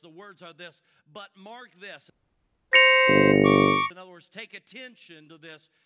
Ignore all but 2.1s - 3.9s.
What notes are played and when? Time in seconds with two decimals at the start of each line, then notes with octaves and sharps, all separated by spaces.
2.73 C5 A#6 C#7 F7
3.08 G1
3.45 C#6 D6